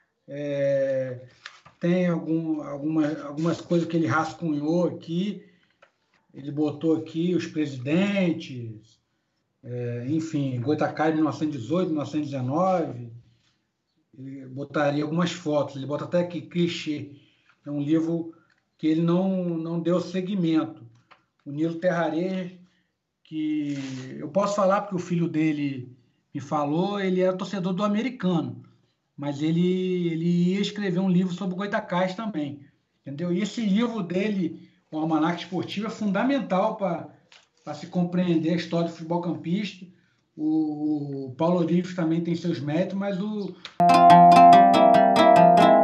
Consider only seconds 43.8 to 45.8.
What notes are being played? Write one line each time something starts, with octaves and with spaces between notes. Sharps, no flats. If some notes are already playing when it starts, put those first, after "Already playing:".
Already playing: F3
C4 F4
F3
C4 F4
G3
A#3 E4
G3
A#3 E4
F3
G#3 C4 E4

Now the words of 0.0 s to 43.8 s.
É tem algum, alguma, algumas coisas que ele rascunhou aqui. Ele botou aqui os presidentes, é, enfim, Goitacai 1918, 1919. Ele botaria algumas fotos. Ele bota até aqui clichê. É um livro que ele não, não deu seguimento. O Nilo Terraré, que eu posso falar porque o filho dele me falou, ele era torcedor do americano mas ele, ele ia escrever um livro sobre Goitacás também, entendeu? E esse livro dele, o Almanac Esportivo, é fundamental para se compreender a história do futebol campista. O, o Paulo Orives também tem seus méritos, mas o,